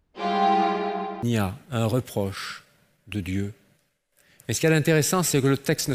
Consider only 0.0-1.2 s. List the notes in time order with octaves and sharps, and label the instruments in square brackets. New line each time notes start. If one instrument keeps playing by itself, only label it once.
[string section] G3 G#3 E4 F4 G4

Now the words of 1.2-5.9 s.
n'y a un reproche de Dieu. Et ce qui est intéressant, c'est que le texte ne